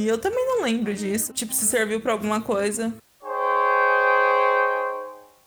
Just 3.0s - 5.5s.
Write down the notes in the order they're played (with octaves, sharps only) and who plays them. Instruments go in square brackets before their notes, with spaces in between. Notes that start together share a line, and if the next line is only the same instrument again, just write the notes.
[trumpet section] D#4 G#4 C5 C#5 G5